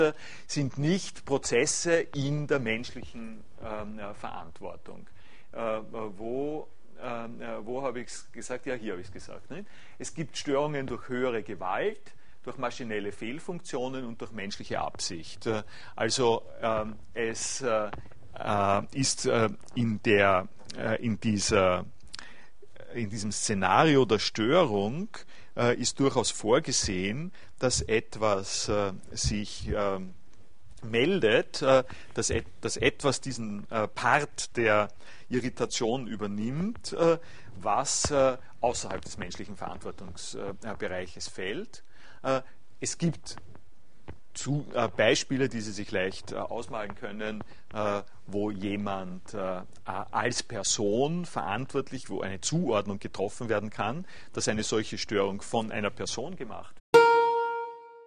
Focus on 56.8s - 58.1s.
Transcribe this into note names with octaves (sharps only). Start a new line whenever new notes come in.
A#4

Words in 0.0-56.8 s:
äh, sind nicht Prozesse in der menschlichen ähm, Verantwortung. wo wo habe ich es gesagt? Ja, hier habe ich es gesagt. Nicht? Es gibt Störungen durch höhere Gewalt, durch maschinelle Fehlfunktionen und durch menschliche Absicht. Also ähm, es äh, ist äh, in, der, äh, in dieser in diesem Szenario der Störung äh, ist durchaus vorgesehen, dass etwas äh, sich äh, meldet, äh, dass, et dass, etwas diesen äh, Part der Irritation übernimmt, äh, was außerhalb des menschlichen Verantwortungsbereiches fällt. es gibt zu, äh, Beispiele, die Sie sich leicht äh, ausmalen können, äh, wo jemand äh, als Person verantwortlich, wo eine Zuordnung getroffen werden kann, dass eine solche Störung von einer Person gemacht